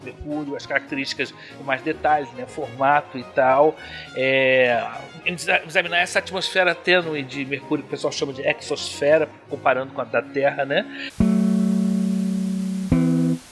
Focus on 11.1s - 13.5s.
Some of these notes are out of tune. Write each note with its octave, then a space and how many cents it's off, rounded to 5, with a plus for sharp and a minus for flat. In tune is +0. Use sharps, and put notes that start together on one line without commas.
F#3 +25 A3 +0
E3 -5 C4 -40